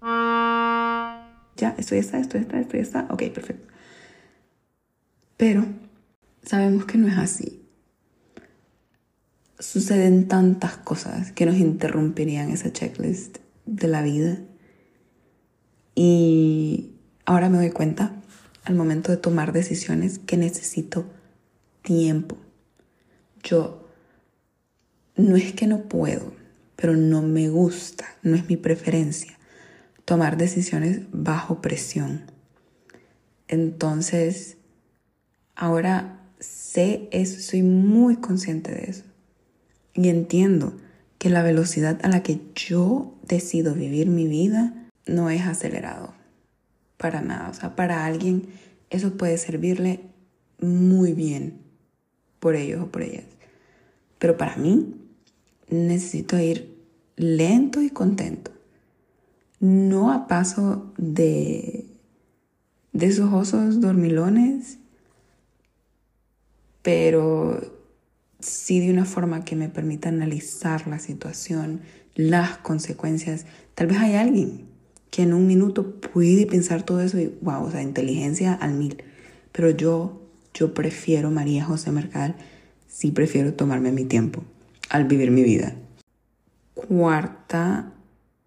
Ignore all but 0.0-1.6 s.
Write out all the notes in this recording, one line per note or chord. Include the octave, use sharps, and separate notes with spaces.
A#3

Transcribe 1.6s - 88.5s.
ya, esto ya está, esto ya está, esto ya está, ok, perfecto. Pero sabemos que no es así. Suceden tantas cosas que nos interrumpirían esa checklist de la vida. Y ahora me doy cuenta al momento de tomar decisiones que necesito tiempo. Yo no es que no puedo, pero no me gusta, no es mi preferencia tomar decisiones bajo presión. Entonces, ahora sé eso, soy muy consciente de eso. Y entiendo que la velocidad a la que yo decido vivir mi vida no es acelerado. Para nada. O sea, para alguien eso puede servirle muy bien por ellos o por ellas. Pero para mí necesito ir lento y contento. No a paso de, de esos osos dormilones, pero sí de una forma que me permita analizar la situación, las consecuencias. Tal vez hay alguien que en un minuto puede pensar todo eso y, wow, o sea, inteligencia al mil. Pero yo, yo prefiero, María José Mercal, sí prefiero tomarme mi tiempo al vivir mi vida cuarta